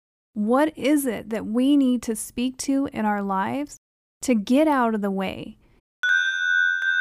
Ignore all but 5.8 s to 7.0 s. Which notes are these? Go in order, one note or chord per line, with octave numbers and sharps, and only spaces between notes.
F#6
G6
G6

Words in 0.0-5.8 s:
What is it that we need to speak to in our lives to get out of the way